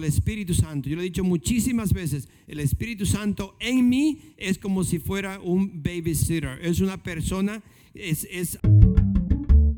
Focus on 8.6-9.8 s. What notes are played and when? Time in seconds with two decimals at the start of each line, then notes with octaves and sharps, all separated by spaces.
8.64 G#2
8.82 D3 F#3
8.97 G2
9.15 F3
9.30 C#4 D4
9.49 D2